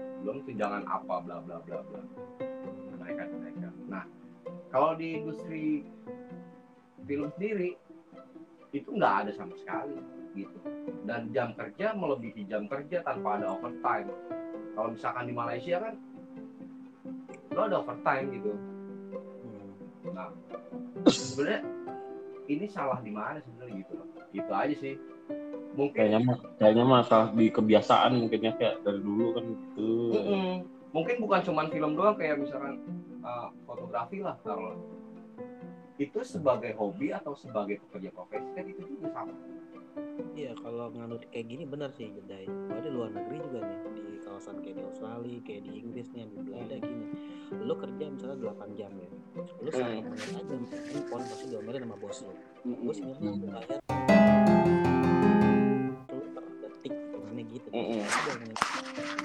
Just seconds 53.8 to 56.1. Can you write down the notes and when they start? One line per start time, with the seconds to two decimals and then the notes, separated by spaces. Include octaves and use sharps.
53.89 C3
54.08 G#3 E5
54.27 C3
54.47 F3
54.65 F3
54.84 C3
55.03 F3
55.22 G#3
55.41 C3